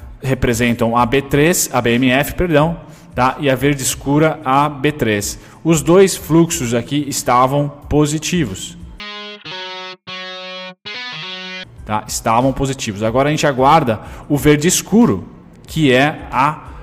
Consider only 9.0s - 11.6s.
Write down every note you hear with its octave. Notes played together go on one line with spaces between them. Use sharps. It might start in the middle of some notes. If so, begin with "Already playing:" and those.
Already playing: G#3
D#3
F#3
F#3
G#3
B3
D#3
F#3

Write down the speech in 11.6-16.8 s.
tá? Estavam positivos. Agora a gente aguarda o verde escuro, que é a